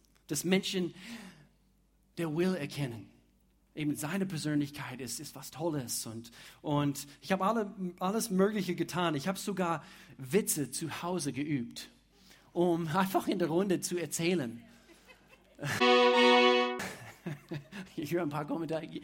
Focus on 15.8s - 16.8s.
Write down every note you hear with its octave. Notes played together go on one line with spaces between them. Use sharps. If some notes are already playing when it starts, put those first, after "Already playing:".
Already playing: B3 F#4
B3 F#4 A#5